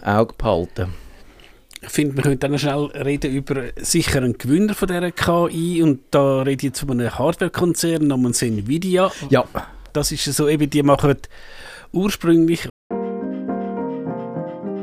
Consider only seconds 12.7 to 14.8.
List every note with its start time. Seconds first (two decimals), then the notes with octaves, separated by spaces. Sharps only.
12.91 G3 A#3 F4 A#4
13.20 G3 C4 D#4
13.48 G3 A#3 F4 C5
13.77 D#3 C4 D#4 A#4
14.05 C3 F3 A#3 F4
14.34 F3 D#4 C5
14.63 G3 D#4 G4